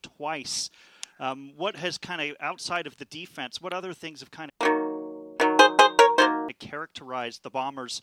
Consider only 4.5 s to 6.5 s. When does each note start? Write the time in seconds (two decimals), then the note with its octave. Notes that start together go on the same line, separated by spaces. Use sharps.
4.61 D#3 F#3 A#3
5.40 D#3 F#3
5.59 G#4 C5
5.79 G#4 C5
5.99 A#4 C#5
6.18 D#3 F#3 A#3 C5